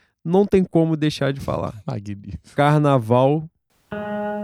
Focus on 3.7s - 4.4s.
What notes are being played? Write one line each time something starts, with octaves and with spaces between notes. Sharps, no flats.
G#3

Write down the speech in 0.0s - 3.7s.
Não tem como deixar de falar. Magnífico. Carnaval